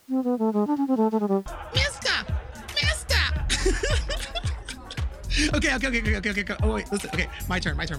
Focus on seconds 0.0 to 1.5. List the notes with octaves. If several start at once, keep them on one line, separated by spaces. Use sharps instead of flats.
C4
B3
A3
G#3
D4
C#4
C4
A3
A3
G#3
G3